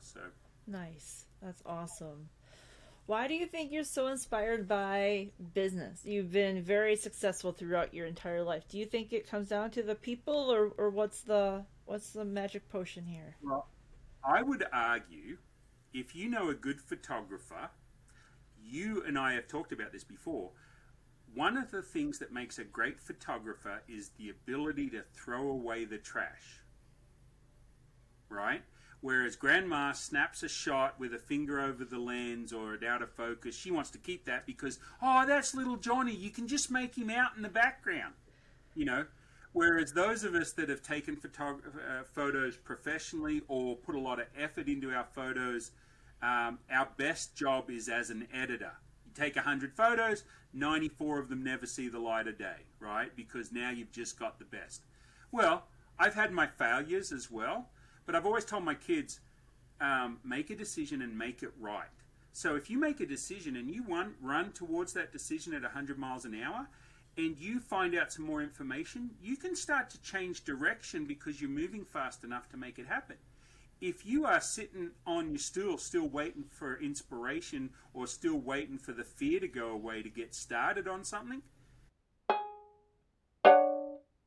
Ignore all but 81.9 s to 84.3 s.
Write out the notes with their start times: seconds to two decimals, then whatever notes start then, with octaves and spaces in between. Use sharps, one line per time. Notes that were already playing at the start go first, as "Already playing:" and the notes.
82.30 G#4
83.45 D4 C#5 F#5